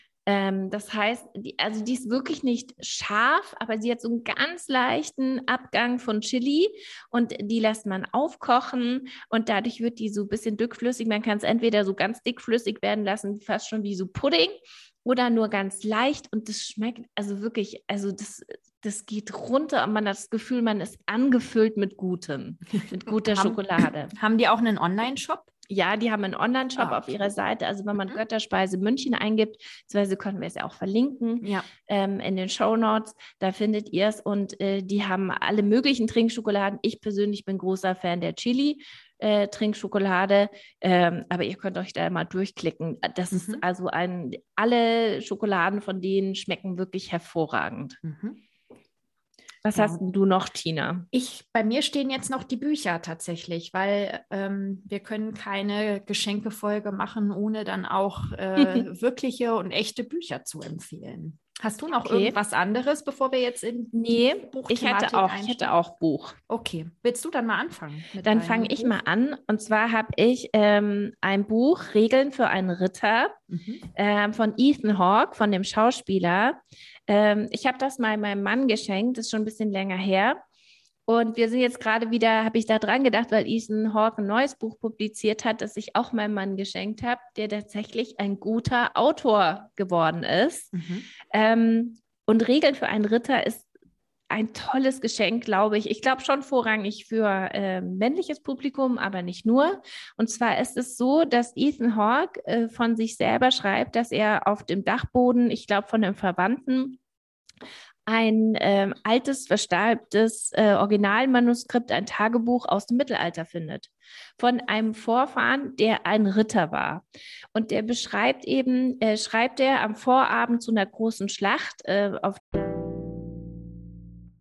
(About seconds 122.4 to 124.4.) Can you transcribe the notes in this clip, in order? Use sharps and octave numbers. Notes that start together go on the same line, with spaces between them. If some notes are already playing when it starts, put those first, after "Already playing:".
A#1 E3 G3